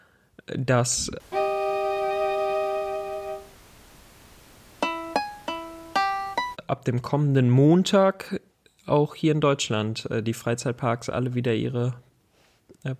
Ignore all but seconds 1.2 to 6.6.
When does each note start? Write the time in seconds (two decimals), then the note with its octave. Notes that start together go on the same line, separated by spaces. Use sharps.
1.32 G4 D#5
4.83 E4
5.16 G#5
5.48 E4
5.96 G4
6.38 B5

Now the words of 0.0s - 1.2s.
dass